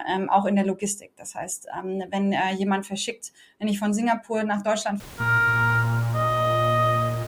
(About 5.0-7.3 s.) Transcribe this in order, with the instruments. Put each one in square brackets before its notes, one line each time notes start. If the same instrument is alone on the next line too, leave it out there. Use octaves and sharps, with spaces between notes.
[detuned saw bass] A#2 [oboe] A#4
[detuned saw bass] A#2
[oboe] D#5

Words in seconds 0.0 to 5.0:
ähm, auch in der Logistik. Das heißt, ähm, wenn äh, jemand verschickt, wenn ich von Singapur nach Deutschland